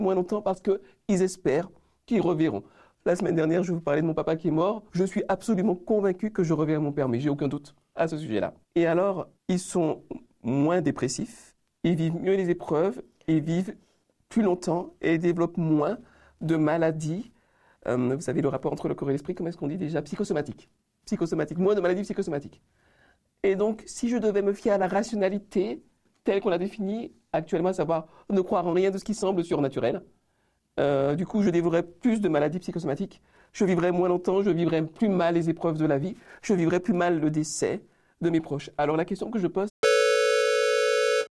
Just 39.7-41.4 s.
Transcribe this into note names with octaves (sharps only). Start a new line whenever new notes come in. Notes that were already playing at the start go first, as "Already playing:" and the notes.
A4 B4 C#5